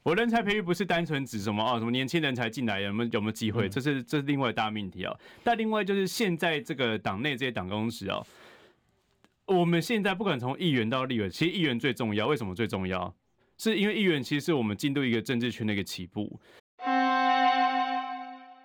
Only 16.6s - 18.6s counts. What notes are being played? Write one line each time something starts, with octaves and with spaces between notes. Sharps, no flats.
C4 F#5